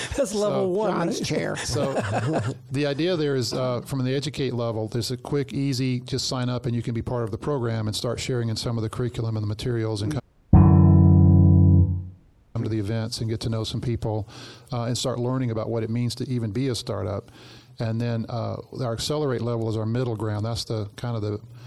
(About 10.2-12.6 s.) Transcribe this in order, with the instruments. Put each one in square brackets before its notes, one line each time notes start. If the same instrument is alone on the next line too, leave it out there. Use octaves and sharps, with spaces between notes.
[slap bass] F#2 D3 E3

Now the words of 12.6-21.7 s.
come to the events and get to know some people uh, and start learning about what it means to even be a startup. And then uh, our accelerate level is our middle ground. That's the kind of the